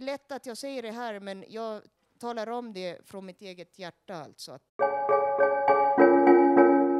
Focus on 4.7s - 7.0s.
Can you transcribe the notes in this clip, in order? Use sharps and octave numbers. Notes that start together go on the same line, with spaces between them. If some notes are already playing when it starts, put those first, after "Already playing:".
G#4 C#5 G#5
G#4 C#5 G#5
G#4 C#5 G#5
G#4 C#5 G#5
C#4 F4 A#4 C#5 G#5
C#4 F4 A#4 C#5 G#5
C#4 F4 A#4 C#5 G#5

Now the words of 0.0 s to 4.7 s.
lätt att jag säger det här, men jag talar om det från mitt eget hjärta. Alltså, att